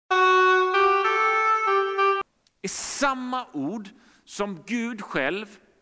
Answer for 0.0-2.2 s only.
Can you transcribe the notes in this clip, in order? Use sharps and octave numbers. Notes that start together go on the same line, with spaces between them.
F#4
G4
A4
G4
G4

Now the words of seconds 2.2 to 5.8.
är samma ord som Gud själv